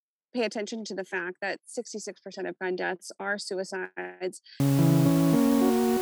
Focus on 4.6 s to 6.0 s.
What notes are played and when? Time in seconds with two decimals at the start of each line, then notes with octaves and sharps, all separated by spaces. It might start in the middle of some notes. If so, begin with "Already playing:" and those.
Already playing: C#3
4.79 E3
5.06 C#4
5.33 A#3
5.61 F#4